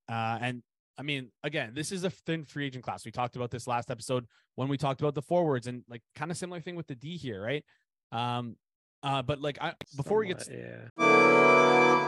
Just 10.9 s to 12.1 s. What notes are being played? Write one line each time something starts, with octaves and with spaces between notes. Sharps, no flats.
D3 F#3 A#3 B3 E4 D6